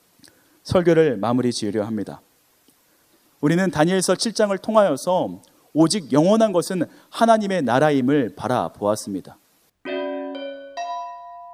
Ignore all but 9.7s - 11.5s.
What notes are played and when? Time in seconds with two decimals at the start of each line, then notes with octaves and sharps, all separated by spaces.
9.85 C#4 F#4 D5 E5
10.35 C#5
10.77 F5 B5